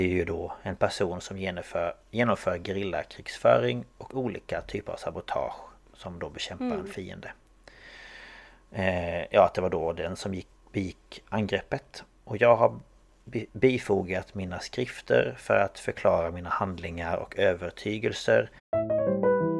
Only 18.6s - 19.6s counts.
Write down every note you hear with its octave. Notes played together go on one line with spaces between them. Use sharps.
A2 E5
D#5
C#5
G3 C5
B4
E3